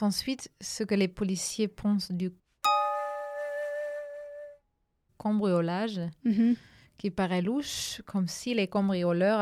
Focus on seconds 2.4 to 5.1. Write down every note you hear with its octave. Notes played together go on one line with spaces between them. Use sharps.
D5 G#5 D#6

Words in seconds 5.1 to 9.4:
cambriolage, Mhm. qui paraît louche, comme si les cambrioleurs